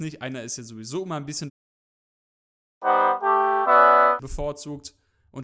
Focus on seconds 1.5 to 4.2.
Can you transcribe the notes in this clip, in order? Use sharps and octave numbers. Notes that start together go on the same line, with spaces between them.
G3 B3 D#4 C5 F#5
A3 G4
B3 C#4 F#4 D5 E5